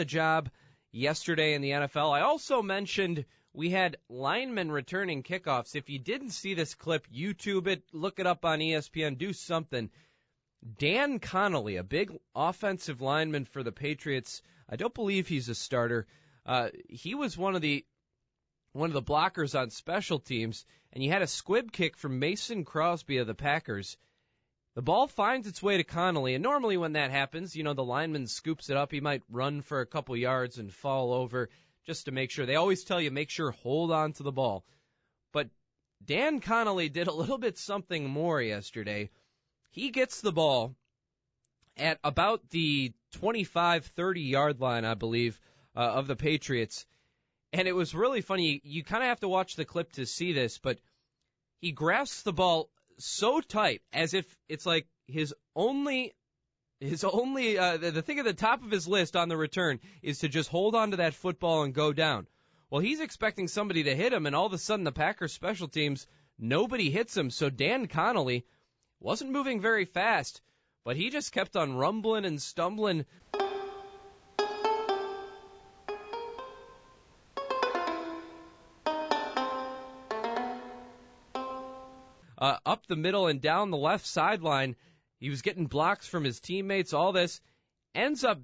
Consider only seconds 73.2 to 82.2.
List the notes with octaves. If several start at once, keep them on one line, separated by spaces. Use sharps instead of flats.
G#4
G4
G#4
A4
G4
G#4
A#4
C5
C#5
C5
B4
F4
E4
D#4
D4
C4
A3
A#3
B3
C4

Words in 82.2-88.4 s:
uh, up the middle and down the left sideline. He was getting blocks from his teammates. All this ends up